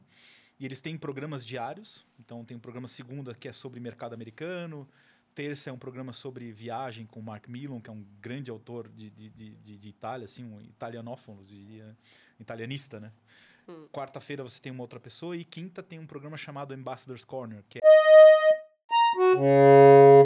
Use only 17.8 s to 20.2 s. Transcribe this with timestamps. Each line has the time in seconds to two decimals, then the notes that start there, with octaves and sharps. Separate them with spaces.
17.84 D#5
18.91 A#5
19.17 F#4
19.34 C#3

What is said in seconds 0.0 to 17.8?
Uhum. E eles têm programas diários. Então tem um programa segunda que é sobre mercado americano. Terça é um programa sobre viagem com Mark Millon, que é um grande autor de, de, de, de Itália, assim, um italianófono, diria, italianista, né? Hum. Quarta-feira você tem uma outra pessoa e quinta tem um programa chamado Ambassador's Corner, que